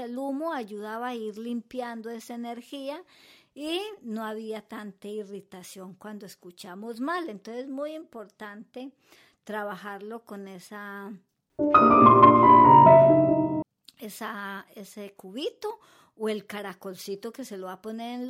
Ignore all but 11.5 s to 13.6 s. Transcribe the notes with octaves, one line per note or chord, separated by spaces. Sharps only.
D4
D#6
A#3
D6
A#2 C6
D4 C6
D4 B5
C#3 A#5
F#3 E5
D#4
D#4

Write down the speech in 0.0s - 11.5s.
el humo ayudaba a ir limpiando esa energía y no había tanta irritación cuando escuchamos mal. Entonces es muy importante trabajarlo con esa,